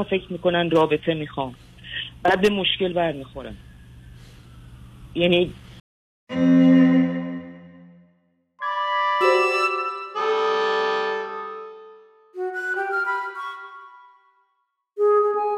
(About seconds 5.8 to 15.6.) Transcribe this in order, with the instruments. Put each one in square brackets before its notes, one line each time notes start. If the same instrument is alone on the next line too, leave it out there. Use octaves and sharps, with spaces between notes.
[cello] F2 C4
[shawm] D5 [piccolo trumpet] B5 [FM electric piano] G#6
[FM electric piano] F#4 G4 C5 [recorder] E6
[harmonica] G3 A4 D#6
[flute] F#4
F#6
G4
F6
B5
C#6
[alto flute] G#4
G#4
G#5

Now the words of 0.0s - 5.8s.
فکر می‌کنن رابطه می‌خوام. بعد به مشکل برمیخورم. یعنی